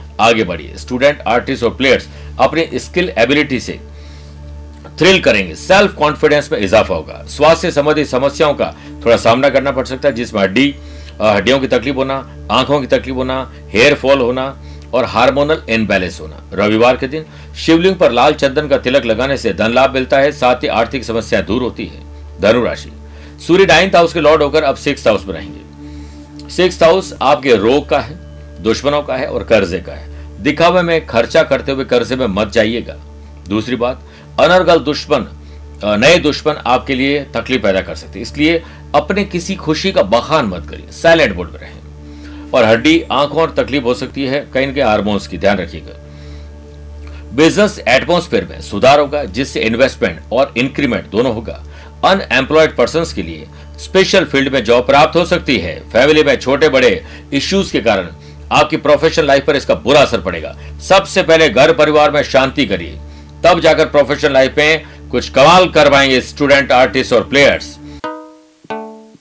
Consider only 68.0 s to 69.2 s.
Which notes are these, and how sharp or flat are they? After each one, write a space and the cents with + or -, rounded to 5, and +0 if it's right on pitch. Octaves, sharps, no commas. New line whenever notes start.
D#4 +0 B4 +0
A3 +0 D4 +0 F#5 +40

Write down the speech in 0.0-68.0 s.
आगे बढ़िए। स्टूडेंट आर्टिस्ट और प्लेयर्स अपनी स्किल एबिलिटी से थ्रिल करेंगे। सेल्फ कॉन्फिडेंस में इजाफा होगा। स्वास्थ्य संबंधी समस्याओं का थोड़ा सामना करना पड़ सकता है, जिसमें हड्डी, हड्डियों की तकलीफ़ होना, आँखों की तकलीफ़ होना हेयर फॉल होना और हार्मोनल इनबैलेंस होना। रविवार के दिन शिवलिंग पर लाल चंदन का तिलक लगाने से धन लाभ मिलता है, साथ ही आर्थिक समस्या दूर होती है। धनुराशि सूर्य नाइन्थ हाउस के लॉर्ड होकर अब सिक्स हाउस में रहेंगे। सिक्स हाउस आपके रोग का है, दुश्मनों का है और कर्जे का है। दिखावे में खर्चा करते हुए कर्जे में मत जाइएगा। दूसरी बात, अनर्गल दुश्मन नए दुश्मन आपके लिए तकलीफ़ पैदा कर सकते इसलिए अपने किसी खुशी का बखान मत करिए। साइलेंट मोड में रहें। और हड्डी, आँखों और तकलीफ़ हो सकती है। कहीं ना कहीं हार्मोन्स की ध्यान रखिएगा। बिज़नेस एटमोस्फेयर में सुधार होगा, जिससे इन्वेस्टमेंट और इंक्रीमेंट दोनों होगा। अनएम्प्लॉयड पर्सन के लिए स्पेशल फ़ील्ड में जॉब प्राप्त हो सकती है। फैमिली में छोटे बड़े इश्यूज़ के कारण आपकी प्रोफेशनल लाइफ पर इसका बुरा असर पड़ेगा। सबसे पहले घर परिवार में शांति करिए। तब जाकर प्रोफेशनल लाइफ में कुछ कमाल करवाएँगे स्टूडेंट, आर्टिस्ट और प्लेयर्स।